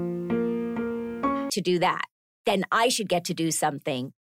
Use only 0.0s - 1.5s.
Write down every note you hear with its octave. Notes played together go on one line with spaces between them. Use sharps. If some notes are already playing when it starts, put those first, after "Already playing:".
Already playing: F3 A#3
A#3
A#3
C#4 C#6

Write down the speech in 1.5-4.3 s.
to do that, then I should get to do something.